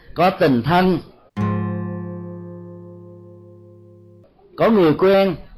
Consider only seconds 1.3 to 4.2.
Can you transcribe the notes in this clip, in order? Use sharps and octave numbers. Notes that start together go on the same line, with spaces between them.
G#2 F3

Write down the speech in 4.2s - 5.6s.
có người quen,